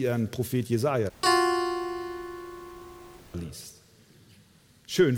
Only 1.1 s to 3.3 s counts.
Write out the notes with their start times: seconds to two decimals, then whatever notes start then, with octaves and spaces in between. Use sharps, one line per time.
1.23 F4 F#4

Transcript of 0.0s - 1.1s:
er einen Prophet Jesaja